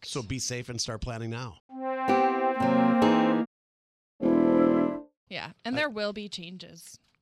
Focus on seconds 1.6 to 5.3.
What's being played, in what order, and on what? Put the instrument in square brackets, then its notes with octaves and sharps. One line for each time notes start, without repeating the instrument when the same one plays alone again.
[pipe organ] C4
[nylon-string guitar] B3 E4 G4
[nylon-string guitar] C3 F#3 [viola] A#3
[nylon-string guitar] E3 D#4 G#4
[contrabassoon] E1 [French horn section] A3 D4 C5 [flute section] E4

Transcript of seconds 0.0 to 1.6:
So be safe and start planning now.